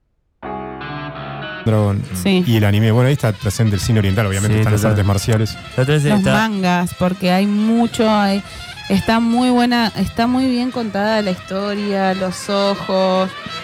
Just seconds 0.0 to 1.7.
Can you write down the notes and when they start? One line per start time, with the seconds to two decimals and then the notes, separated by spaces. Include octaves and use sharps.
0.43 C2 F#4 G#4
0.81 D3
1.15 C#2
1.42 F#3 D#4 F#7